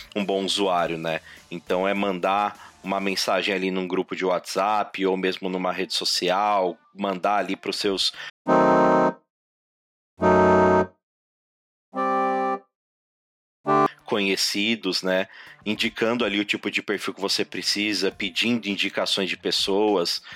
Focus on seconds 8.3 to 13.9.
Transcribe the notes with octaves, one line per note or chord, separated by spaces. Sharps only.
D#3 F#3 A3 C4 D#4
F#2 F#3 A3 D#4
G3 C4 G4 D5
D3 A3 D4 G4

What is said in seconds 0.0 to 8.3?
um bom usuário, né? Então é mandar uma mensagem ali num grupo de WhatsApp ou mesmo numa rede social, mandar ali para os seus